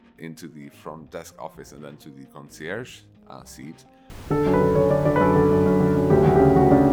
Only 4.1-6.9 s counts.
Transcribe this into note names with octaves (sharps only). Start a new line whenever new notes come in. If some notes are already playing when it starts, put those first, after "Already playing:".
D3 A4
F#2
B4
D3
D3 C#5
D3 D5
D3 D5
B4
F#2 A4
D3
F#2
F#2
D3
F#2
D2 G4
D2 F#4
C#3 G4
D2 F#4
C#3 D4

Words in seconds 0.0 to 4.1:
into the front desk office and then to the concierge uh, seat,